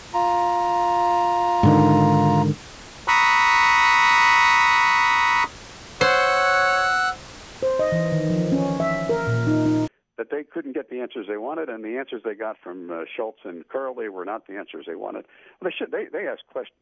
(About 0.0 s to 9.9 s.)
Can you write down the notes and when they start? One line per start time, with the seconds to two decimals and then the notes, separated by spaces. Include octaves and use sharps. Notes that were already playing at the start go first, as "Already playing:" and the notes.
0.14 F4 A#5
1.63 G#2 D3 D#3
3.08 A#5 B5 C#6 D#6 E6 F#6
6.01 C5 C#5 F#5 E6 F#6
7.63 C5
7.79 D#5
7.92 E3
8.12 D#3
8.30 F3
8.52 C#4
8.80 E5
9.09 A#4
9.27 A#2
9.47 D#4
9.66 D#4